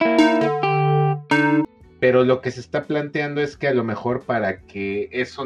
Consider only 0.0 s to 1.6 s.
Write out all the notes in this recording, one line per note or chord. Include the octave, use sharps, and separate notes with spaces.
A#3 E4
D#4
D3
G4
D3 D#4